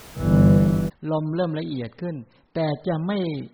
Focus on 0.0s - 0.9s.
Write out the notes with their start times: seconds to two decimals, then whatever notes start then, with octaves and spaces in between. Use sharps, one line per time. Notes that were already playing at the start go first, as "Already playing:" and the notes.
0.18 G1 E3